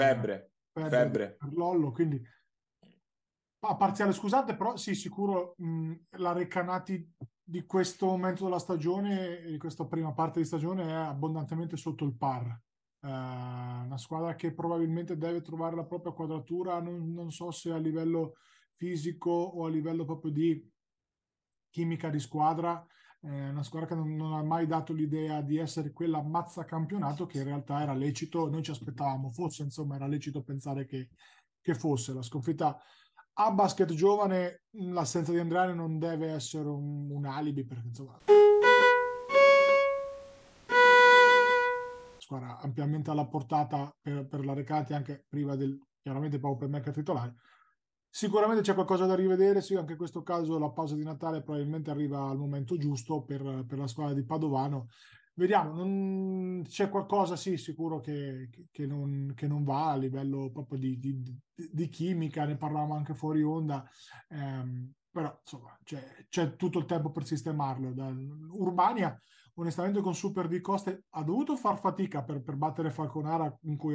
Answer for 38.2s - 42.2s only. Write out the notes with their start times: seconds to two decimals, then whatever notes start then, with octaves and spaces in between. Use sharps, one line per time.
38.28 G#4
38.63 B4
39.32 C#5
40.72 B4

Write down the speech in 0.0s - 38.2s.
Febbre, febbre. febbre. Per Lollo, quindi Ah, parziale, scusate, però sì, sicuro mh, la Recanati di questo momento della stagione, di questa prima parte di stagione, è abbondantemente sotto il par. Uh, una squadra che probabilmente deve trovare la propria quadratura, non, non, so se a livello fisico o a livello proprio di chimica di squadra. È una squadra che non, non ha mai dato l'idea di essere quella mazza campionato che in realtà era lecito, noi ci aspettavamo fosse, insomma, era lecito pensare che, che fosse. La sconfitta a basket giovane l'assenza di Andreani non deve essere un, un, alibi perché insomma la